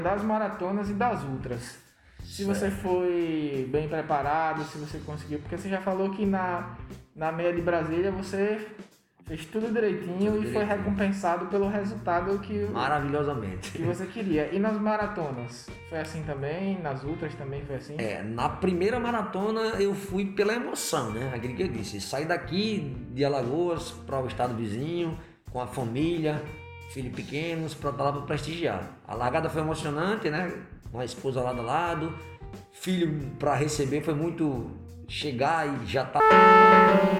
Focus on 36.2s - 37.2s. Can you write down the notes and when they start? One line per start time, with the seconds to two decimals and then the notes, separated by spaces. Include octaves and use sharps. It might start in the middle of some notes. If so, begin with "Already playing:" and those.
Already playing: A4
36.30 F#3 G#3
36.61 A3
36.72 F#3 G#3
36.87 F3 G3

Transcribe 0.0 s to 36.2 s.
das maratonas e das ultras. Se você foi bem preparado, se você conseguiu. Porque você já falou que na, na meia de Brasília você fez tudo direitinho e foi recompensado pelo resultado que, Maravilhosamente. que você queria. E nas maratonas? Foi assim também? Nas ultras também foi assim? É, na primeira maratona eu fui pela emoção, né? Aquilo que eu disse. Saí daqui de Alagoas para o estado vizinho, com a família, filhos pequenos, para estar lá para prestigiar. A largada foi emocionante, né? Uma esposa lado a lado, filho para receber foi muito chegar e já tá